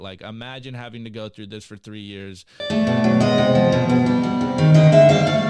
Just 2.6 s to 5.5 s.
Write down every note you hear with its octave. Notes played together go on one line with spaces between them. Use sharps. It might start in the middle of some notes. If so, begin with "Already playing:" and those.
Already playing: D5
A3
B2
F#3
G#3 D#5
C3
F3
B2
B2
G3
G3
C3
D#3
D3 D#5
D3 E5
G3 F5
A3